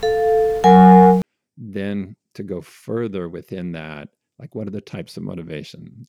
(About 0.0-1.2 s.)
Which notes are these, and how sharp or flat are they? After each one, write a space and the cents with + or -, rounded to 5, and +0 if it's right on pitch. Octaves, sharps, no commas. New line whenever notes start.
A4 +0 F5 +0
F#3 -5 A#4 -5 G#5 +0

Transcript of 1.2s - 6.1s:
Then to go further within that, like what are the types of motivation?